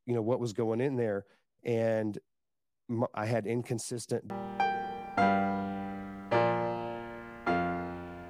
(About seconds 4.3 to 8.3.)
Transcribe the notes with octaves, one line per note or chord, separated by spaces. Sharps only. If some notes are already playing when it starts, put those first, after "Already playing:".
Already playing: A#2 G3
G5
G2 G3 F5
A#2 F3 D5
F2 F3 F5